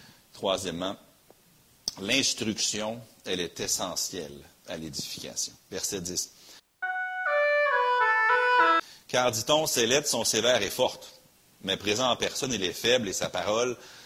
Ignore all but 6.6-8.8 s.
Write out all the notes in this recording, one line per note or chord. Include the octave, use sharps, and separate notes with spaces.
F#5
D5
C#5
B4
A4
B4
E4